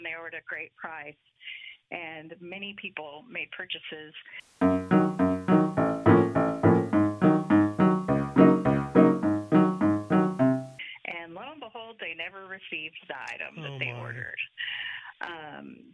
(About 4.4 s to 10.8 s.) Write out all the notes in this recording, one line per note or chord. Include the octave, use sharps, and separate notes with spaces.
F#2
D#3 F#3
F#2
D#3 F#3
A1
A2 F3 A#3 C#4
A1
A2 F3 A#3 C#4
G#2
D#3 F#3
G#2
D#3 F#3
C#2
C#3 F#3 A#3 D#4
C#2
C#3 F#3 A#3 D#4
G#2
D#3 F#3
G#2
D#3 F#3
C3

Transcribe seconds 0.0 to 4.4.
they were at a great price. And many people made purchases,